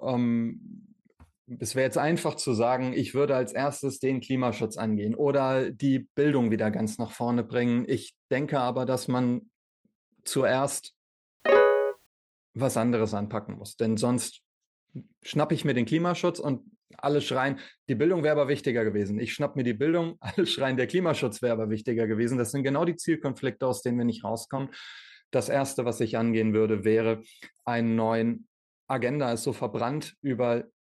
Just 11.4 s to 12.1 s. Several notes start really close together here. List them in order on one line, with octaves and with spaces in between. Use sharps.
D#5 C#5 G#4 B4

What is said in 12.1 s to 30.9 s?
was anderes anpacken muss, denn sonst schnappe ich mir den Klimaschutz und alle schreien, die Bildung wäre aber wichtiger gewesen. Ich schnapp mir die Bildung, alle schreien, der Klimaschutz wäre aber wichtiger gewesen. Das sind genau die Zielkonflikte, aus denen wir nicht rauskommen. Das erste, was ich angehen würde, wäre einen neuen Agenda ist so verbrannt über